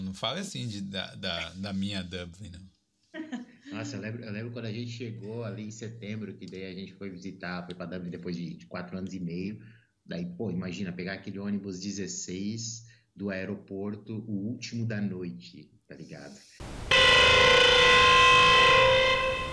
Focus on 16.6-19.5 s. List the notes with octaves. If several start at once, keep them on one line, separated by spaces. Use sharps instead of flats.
B4 C5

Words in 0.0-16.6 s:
não fala assim de, da, da, da minha Dublin, não. Nossa, eu lembro, eu lembro quando a gente chegou ali em setembro, que daí a gente foi visitar, foi para Dublin depois de, de, quatro anos e meio. Daí, pô, imagina, pegar aquele ônibus 16 do aeroporto, o último da noite, tá ligado?